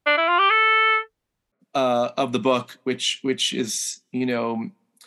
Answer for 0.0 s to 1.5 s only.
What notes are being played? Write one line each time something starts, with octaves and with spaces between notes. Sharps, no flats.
D4
E4
F4
G4
A4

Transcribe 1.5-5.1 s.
uh, of the book which which is you know